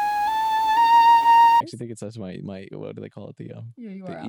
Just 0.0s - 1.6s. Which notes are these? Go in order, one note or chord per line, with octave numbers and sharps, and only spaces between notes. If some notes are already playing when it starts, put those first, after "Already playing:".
Already playing: G#5
A5
A#5
A#5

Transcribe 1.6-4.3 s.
actually think it says my my what do they call it the um Your the